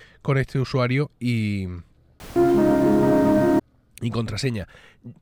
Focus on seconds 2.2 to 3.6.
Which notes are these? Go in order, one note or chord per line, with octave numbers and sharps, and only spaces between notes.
C#3 F4
G#3 D#4
C#3
F4
G#3
C#3 D#4
G#3 D#4
C#3 F4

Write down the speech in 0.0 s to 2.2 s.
con este usuario y